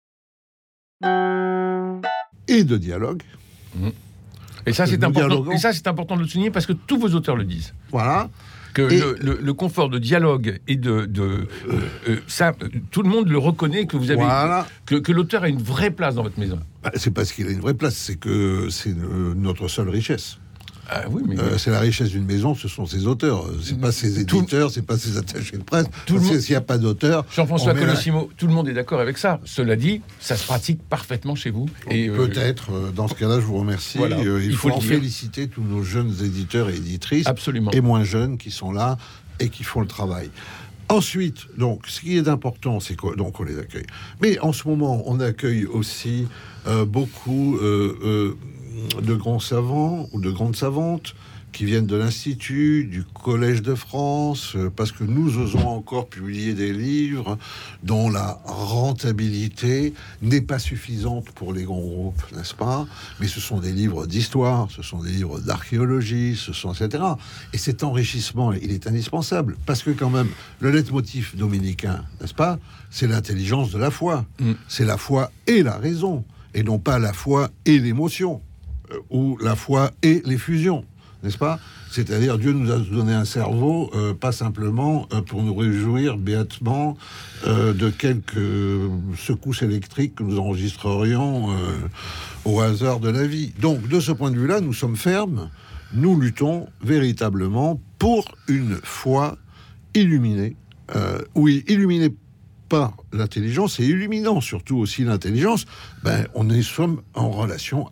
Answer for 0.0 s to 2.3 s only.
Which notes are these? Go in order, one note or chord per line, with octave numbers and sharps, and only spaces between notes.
F#3 F#4 G5
E5 F#5 A5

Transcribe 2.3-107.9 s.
et de dialogue. Et ça, c'est important. Et ça, c'est important de le souligner parce que tous vos auteurs le disent. Voilà. Que le, confort de dialogue et de, euh, euh, ça, tout le monde le reconnaît que vous avez, que, l'auteur a une vraie place dans votre maison. Bah, c'est parce qu'il a une vraie place, c'est que c'est notre seule richesse. Ah oui, mais... Euh, c'est la richesse d'une maison, ce sont ses auteurs. C'est pas ses éditeurs, c'est pas ses attachés de presse. Tout S'il n'y a pas d'auteur. Jean-François Colossimo, tout le monde est d'accord avec ça. Cela dit, ça se pratique parfaitement chez vous. Et euh, peut-être. Euh, dans ce cas-là, je vous remercie. il, faut, en féliciter tous nos jeunes éditeurs et éditrices, Absolument. et moins jeunes, qui sont là et qui font le travail. Ensuite, donc, ce qui est important, c'est qu'on les accueille. Mais en ce moment, on accueille aussi beaucoup de grands savants ou de grandes savantes qui viennent de l'Institut, du Collège de France, euh, parce que nous osons encore publier des livres dont la rentabilité n'est pas suffisante pour les grands groupes, n'est-ce pas? Mais ce sont des livres d'histoire, ce sont des livres d'archéologie, ce sont etc. Et cet enrichissement, il est indispensable, parce que quand même, le leitmotiv dominicain, n'est-ce pas? C'est l'intelligence de la foi. Mm. C'est la foi et la raison, et non pas la foi et l'émotion. Euh, où la foi et les fusions, n'est-ce pas? C'est-à-dire Dieu nous a donné un cerveau, euh, pas simplement euh, pour nous réjouir béatement de quelques secousses électriques que nous enregistrerions au hasard de la vie. Donc de ce point de vue-là, nous sommes fermes, nous luttons véritablement pour une foi illuminée. oui, illuminée par l'intelligence et illuminant surtout aussi l'intelligence, ben, on est en relation